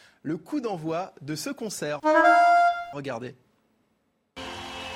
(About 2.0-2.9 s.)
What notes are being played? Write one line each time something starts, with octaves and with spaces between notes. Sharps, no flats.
D#4
E4
F5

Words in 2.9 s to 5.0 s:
Regardez.